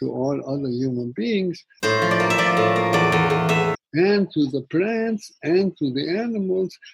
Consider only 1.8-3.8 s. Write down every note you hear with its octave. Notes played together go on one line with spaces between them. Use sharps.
A2 C5
F3
D5
A#3
E5
F3 D5
A2
A#3
E2 D5
E2
E2
E2 E5